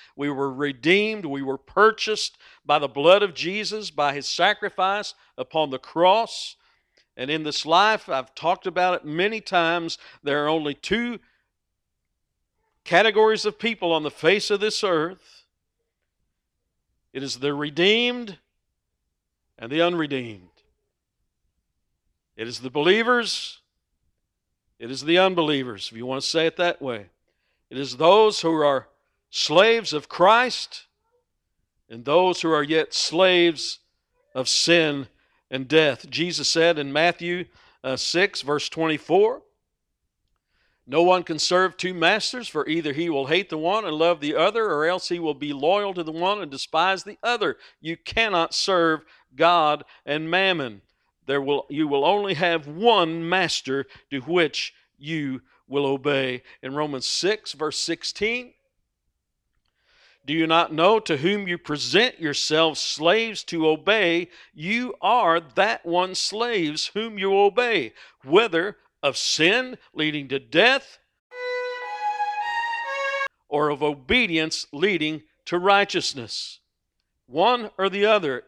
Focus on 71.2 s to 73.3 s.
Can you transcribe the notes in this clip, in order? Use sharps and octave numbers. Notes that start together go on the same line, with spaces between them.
B4
G#5
A#5
C#5